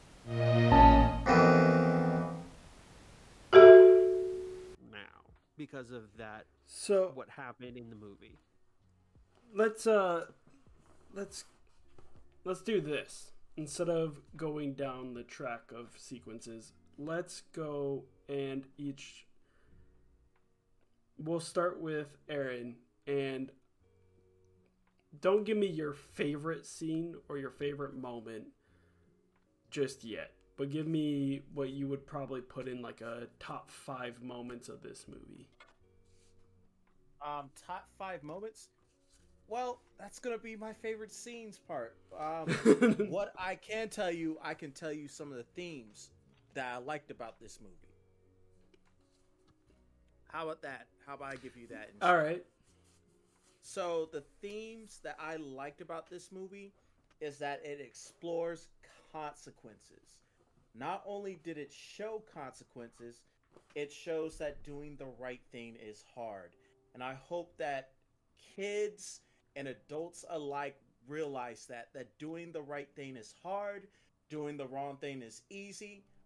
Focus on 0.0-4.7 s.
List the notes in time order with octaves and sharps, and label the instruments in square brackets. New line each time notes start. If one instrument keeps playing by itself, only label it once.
[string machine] A#2 D#5
[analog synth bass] A1 [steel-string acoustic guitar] C#4 [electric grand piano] A5
[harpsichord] F2 B2 D#3 E3
[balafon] F#4 G4 A4 E5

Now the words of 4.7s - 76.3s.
now because of that. So What happened in the movie? let's uh let's let's do this instead of going down the track of sequences let's go and each we'll start with aaron and don't give me your favorite scene or your favorite moment just yet but give me what you would probably put in like a top five moments of this movie Um, top five moments. Well, that's gonna be my favorite scenes part. Um, what I can tell you, I can tell you some of the themes that I liked about this movie. How about that? How about I give you that? all right So the themes that I liked about this movie is that it explores consequences. Not only did it show consequences, it shows that doing the right thing is hard. And I hope that kids and adults alike realize that that doing the right thing is hard, doing the wrong thing is easy,